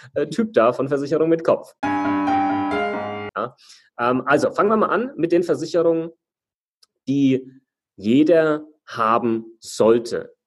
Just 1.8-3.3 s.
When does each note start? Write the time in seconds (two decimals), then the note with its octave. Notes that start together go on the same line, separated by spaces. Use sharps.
1.83 G2 G#5
2.05 G2
2.27 G2 G5
2.49 G2
2.71 G#3 F5
2.93 G#2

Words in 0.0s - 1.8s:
äh, Typ da von Versicherung mit Kopf.